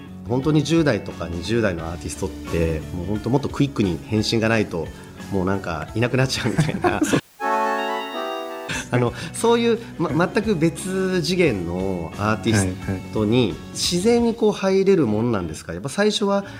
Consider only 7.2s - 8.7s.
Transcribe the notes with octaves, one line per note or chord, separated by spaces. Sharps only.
A3 C#4 F#4 A4 G#5
G#5
A5
A#5
B5
A#5
B3 E4 G4
A5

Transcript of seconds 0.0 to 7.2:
本当に10代とか20代のアーティストってもう本当もっとクイックに返信がないと もうなんかいなくなっちゃうみたいな。